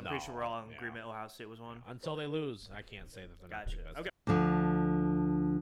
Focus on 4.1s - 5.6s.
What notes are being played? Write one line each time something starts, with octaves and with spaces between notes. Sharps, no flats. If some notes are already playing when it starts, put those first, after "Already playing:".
D2 D3 F3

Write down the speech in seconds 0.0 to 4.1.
I'm pretty sure we're all in No, yeah. agreement. Ohio State was one. Until they lose, I can't say that they're not Gotcha. the best Okay.